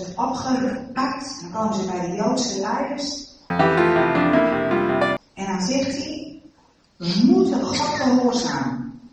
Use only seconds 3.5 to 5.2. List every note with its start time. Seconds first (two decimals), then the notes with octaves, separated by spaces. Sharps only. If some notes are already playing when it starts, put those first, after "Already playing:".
Already playing: F2
3.59 E3 G4
3.77 A3 F4
3.96 C3 E4
4.15 F2 D4
4.33 A#3 E4
4.52 C3
4.71 G3 F4
4.89 C3
5.01 D5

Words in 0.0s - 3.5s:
ze opgepakt. Dan komen ze bij de Joodse leiders.